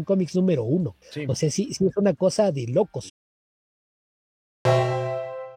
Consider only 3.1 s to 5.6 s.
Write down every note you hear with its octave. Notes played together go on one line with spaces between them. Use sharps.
B2 C5 E5 G5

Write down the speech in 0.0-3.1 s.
Comics número uno. Sí. O sea, sí, sí es una cosa de locos.